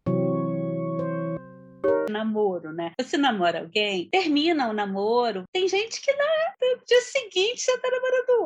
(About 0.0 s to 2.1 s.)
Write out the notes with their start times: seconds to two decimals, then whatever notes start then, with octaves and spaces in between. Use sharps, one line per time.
0.06 C3 E3 F#3 C4 C#5
0.99 C5
1.84 D#4 G4 A#4 C#5